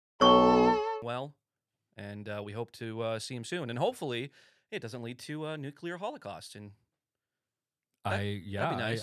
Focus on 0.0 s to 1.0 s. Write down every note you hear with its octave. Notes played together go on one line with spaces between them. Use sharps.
B1 A4 C#5 C#6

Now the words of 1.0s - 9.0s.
well, and uh, we hope to uh, see him soon, and hopefully, it doesn't lead to a nuclear holocaust. And That- I yeah, nice.